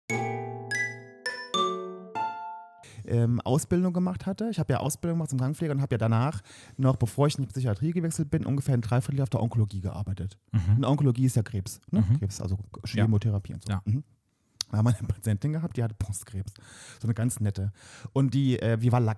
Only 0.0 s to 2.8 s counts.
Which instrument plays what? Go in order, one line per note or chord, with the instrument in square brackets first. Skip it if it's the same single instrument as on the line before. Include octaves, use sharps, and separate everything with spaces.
[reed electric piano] A#2 G#5 [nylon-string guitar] A3 B3 G4 [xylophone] C#7
[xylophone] G#6 B6
[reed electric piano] B4 [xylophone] A6
[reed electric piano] F#3 [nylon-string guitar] A3 [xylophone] D6
[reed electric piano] F5 [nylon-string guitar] A5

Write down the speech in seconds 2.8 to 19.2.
ähm, Ausbildung gemacht hatte, ich habe ja Ausbildung gemacht zum Krankenpfleger und habe ja danach noch, bevor ich in die Psychiatrie gewechselt bin, ungefähr ein Dreivierteljahr auf der Onkologie gearbeitet. Und Onkologie ist ja Krebs, ne? Krebs, also Chemotherapie und so. Ja. Mhm. Da haben wir eine Patientin gehabt, die hatte Brustkrebs. So eine ganz nette. Und die, äh, wie war